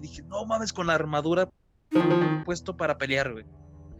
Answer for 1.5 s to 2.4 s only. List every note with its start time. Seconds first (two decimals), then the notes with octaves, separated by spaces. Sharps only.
1.92 F3 D#4
2.00 D#3 F4
2.10 F3
2.21 D#3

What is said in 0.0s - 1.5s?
dije, no mames, con la armadura